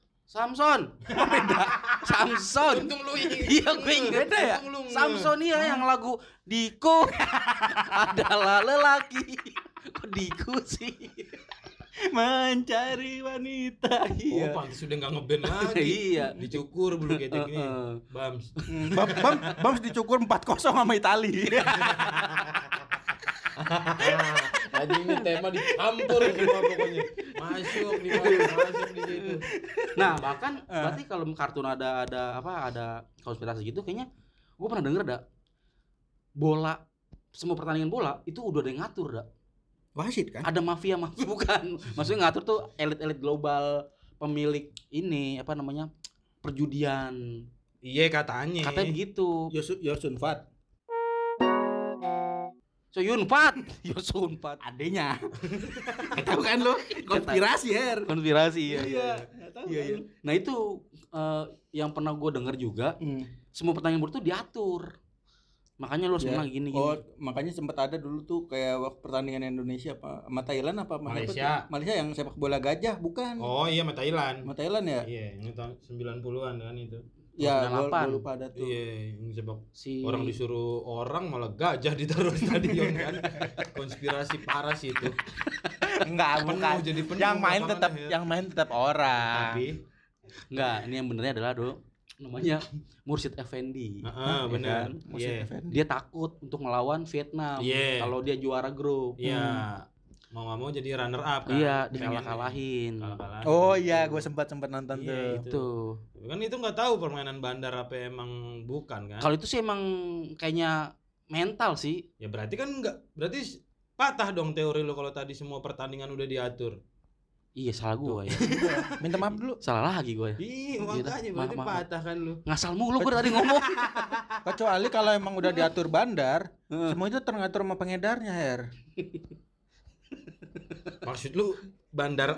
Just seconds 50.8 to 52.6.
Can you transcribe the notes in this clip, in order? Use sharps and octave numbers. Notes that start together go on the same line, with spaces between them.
A#4
G#3 B3 F#4 C#5 A#5
F3 F#5